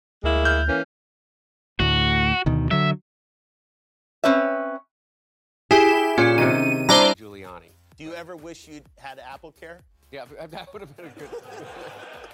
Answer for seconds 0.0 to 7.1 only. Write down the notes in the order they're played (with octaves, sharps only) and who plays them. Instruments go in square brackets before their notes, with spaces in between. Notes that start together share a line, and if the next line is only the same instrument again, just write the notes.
[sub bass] D2 [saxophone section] G#3 A#3 E4
[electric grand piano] F6 G6
[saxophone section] E3 A#3 C#4
[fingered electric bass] D2 A2 [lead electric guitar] F#4
[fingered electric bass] D2 B2 D#3
[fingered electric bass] D3 F#3 [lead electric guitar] E5
[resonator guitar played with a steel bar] C4 C#4 B4 C#5 E5
[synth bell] E4 G4 E7 [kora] G#4
[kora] A#2 [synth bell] C#4
[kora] C3 D#3 [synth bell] D#7
[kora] G3 D4 E4 [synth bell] C5 D5 A#5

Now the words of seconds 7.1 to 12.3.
Giuliani. Do you ever wish you'd had Apple Care? Yeah, that would have been a good.